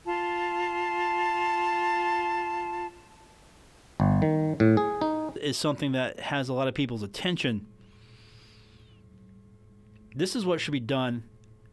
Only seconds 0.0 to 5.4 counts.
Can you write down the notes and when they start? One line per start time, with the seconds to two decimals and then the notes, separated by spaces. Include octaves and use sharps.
0.06 F4 A5 C6
4.00 G1
4.22 D#3
4.60 A2
4.77 G#4
5.01 D#4